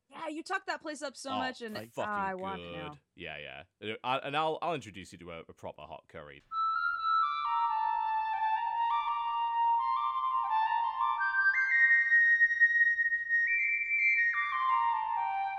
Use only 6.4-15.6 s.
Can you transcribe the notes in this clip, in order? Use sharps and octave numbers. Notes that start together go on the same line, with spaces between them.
E6
F6
E6
D6
A#5
A5
G5
A5
A#5
A#5
D6
A#5
C6
D6
C6
A#5
G5
A5
A#5
C6
D6
G6
G6
C7
A#6
A#6
A#6
D7
C7
D7
D7
C7
A#6
D6
C6
A#5
A5
G5